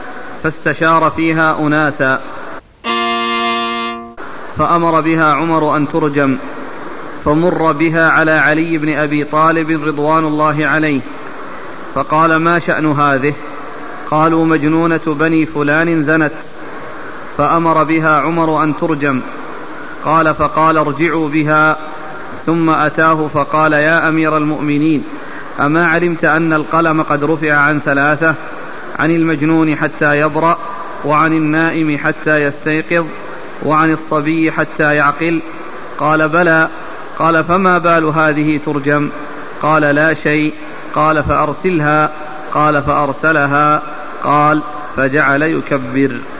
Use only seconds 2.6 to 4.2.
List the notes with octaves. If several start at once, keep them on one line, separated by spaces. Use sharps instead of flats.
A#3 F4